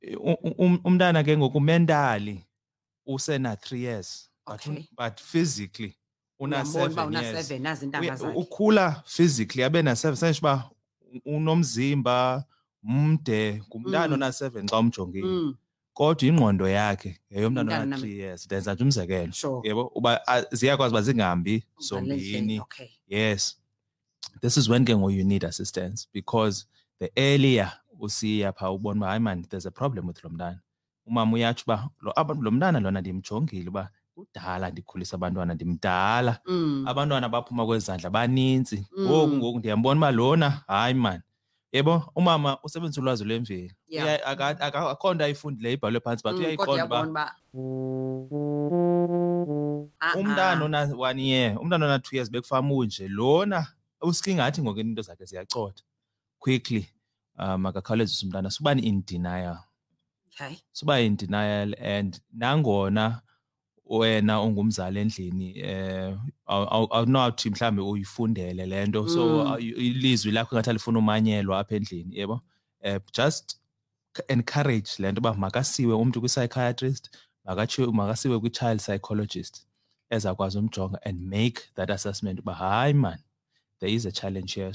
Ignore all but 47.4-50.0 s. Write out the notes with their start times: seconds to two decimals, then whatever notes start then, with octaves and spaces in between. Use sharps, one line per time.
47.55 C3
48.31 D3
48.70 F3
49.08 F3
49.46 D3